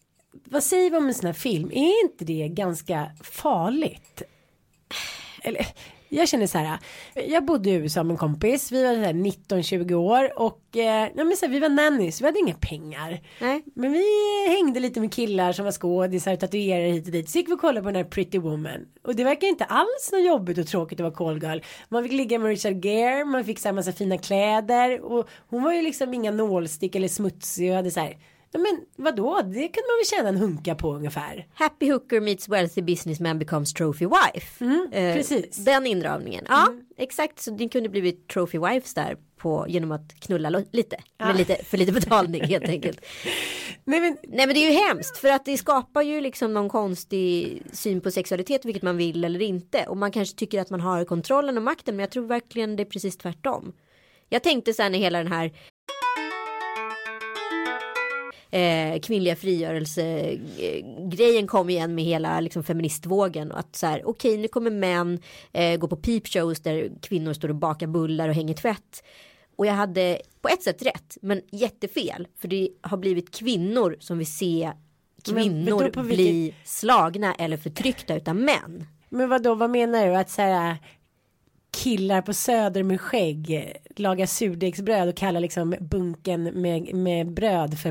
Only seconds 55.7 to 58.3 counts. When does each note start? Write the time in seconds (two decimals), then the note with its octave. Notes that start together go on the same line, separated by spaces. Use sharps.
55.89 C#5
56.02 B4
56.16 D#4 A4
56.30 F#4
56.46 D#4
56.61 F#4
56.76 A3
56.90 A4
57.06 A3
57.21 A3
57.35 G#4 A4
57.51 E4
57.65 B3
57.80 B3
57.95 C#4 B4
58.10 C#4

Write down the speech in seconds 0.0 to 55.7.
vad säger vi om en sån här film? Är inte det ganska farligt? Eller jag känner så här. Jag bodde i USA med en kompis. Vi var så här 19-20 år och eh, ja, men så här, vi var nannies. Vi hade inga pengar. Nej. Men vi hängde lite med killar som var skådisar och tatuerare hit och dit. Så gick vi och kollade på den här Pretty Woman. Och det verkar inte alls något jobbigt och tråkigt att vara call girl. Man fick ligga med Richard Gere, man fick så här massa fina kläder. Och hon var ju liksom inga nålstick eller smutsig och hade så här. Ja, men vadå, det kunde man väl tjäna en hunka på ungefär. Happy hooker meets wealthy businessman becomes trophy wife. Eh, precis. Den inramningen. Ja, exakt. Så ni kunde blivit trophy wives där på, genom att knulla lite. Med lite. För lite betalning helt enkelt. Nej men Nej men det är ju hemskt för att det skapar ju liksom någon konstig syn på sexualitet vilket man vill eller inte. Och man kanske tycker att man har kontrollen och makten men jag tror verkligen det är precis tvärtom. Jag tänkte sen när hela den här